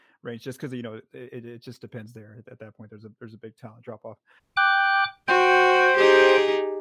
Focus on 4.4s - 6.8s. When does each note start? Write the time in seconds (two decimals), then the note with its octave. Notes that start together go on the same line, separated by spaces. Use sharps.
4.57 G5 D6 F#6
5.28 F#4 C5 G5
5.96 D#4 G4 G#4